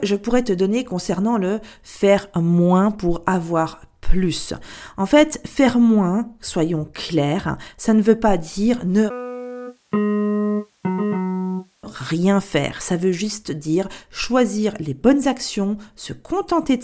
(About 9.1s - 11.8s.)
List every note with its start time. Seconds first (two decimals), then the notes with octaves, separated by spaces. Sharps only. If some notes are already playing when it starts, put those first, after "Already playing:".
Already playing: B3
9.93 G#3
10.85 F#3
10.98 G#3
11.12 F#3